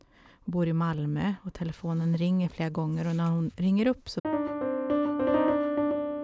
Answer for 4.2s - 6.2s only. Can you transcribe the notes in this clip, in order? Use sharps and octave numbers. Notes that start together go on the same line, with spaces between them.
D#4
D4
D4
C4
D4
D4
C4
D4
D#4
D4
D4
D4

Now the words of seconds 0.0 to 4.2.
Hon bor i Malmö och telefonen ringer flera gånger och när hon ringer upp så